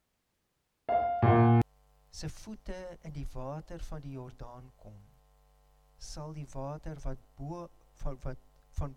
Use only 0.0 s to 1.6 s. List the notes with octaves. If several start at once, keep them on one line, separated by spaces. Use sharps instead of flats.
F5
A#2 F#5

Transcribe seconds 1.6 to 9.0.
se voete in die water van die Jordaan kom, sal die water wat bo van wat van